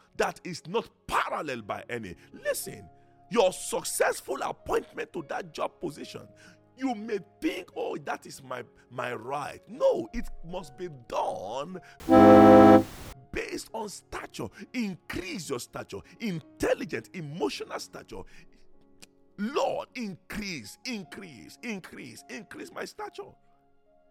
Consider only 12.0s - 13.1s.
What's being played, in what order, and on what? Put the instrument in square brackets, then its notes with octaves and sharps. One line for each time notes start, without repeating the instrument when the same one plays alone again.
[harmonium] G#2 C4 E4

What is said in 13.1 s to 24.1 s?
based on stature. Increase your stature. Intelligent emotional stature. Lord, increase, increase, increase, increase my stature.